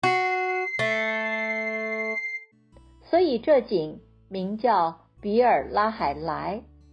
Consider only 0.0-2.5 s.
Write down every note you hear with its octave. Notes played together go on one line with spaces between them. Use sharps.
F#4 C7
A3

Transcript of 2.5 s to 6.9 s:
所以这井名叫比尔拉海莱。